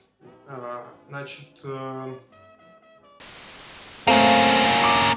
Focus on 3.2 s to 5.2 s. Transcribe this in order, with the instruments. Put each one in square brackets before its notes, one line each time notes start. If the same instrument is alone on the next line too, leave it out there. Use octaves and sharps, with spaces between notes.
[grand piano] A3 C4 F5 [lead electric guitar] A#3 C#4
[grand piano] D6